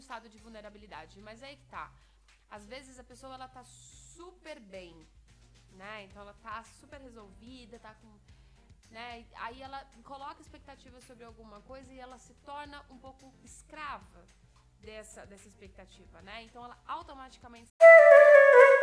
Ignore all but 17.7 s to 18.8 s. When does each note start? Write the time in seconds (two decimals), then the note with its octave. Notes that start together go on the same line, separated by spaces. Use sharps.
17.81 E5
17.99 D5
18.11 C#5
18.17 D5
18.35 C#5
18.53 B4
18.61 C#5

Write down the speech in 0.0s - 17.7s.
estado de vulnerabilidade. Mas aí que tá. Às vezes a pessoa, ela tá super bem, né? Então ela tá super resolvida, tá com... Né? Aí ela coloca expectativa sobre alguma coisa e ela se torna um pouco escrava dessa, dessa expectativa, né? Então ela automaticamente